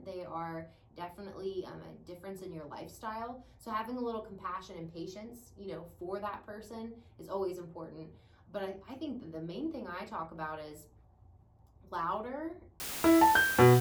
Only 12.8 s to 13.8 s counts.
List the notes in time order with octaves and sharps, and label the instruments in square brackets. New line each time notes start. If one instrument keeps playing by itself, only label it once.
[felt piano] E4
A5
G6
B2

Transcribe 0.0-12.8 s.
They are definitely um, a difference in your lifestyle. So having a little compassion and patience, you know, for that person is always important. But I, I think that the main thing I talk about is louder